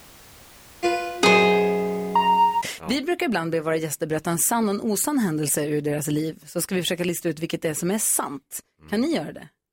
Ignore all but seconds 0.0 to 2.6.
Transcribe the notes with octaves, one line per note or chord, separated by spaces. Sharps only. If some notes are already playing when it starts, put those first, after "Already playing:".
F4 B4
F#2 B2 G#4 C5
A#5